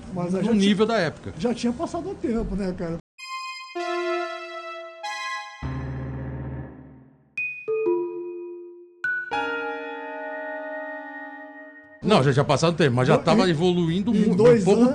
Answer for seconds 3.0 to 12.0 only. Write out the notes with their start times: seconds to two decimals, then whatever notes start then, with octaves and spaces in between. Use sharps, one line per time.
3.18 C6 D#7
3.75 F4 E5
4.23 E5
5.03 G#5 C6 B6
5.63 D2 C3
7.37 D#7
7.68 A4
7.86 F4
9.04 F#6
9.31 C#4 D4 A#4 D#5 G#5 F6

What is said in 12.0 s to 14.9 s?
Não, já tinha passado tempo, mas já Em- tava em- evoluindo em dois pouco anos-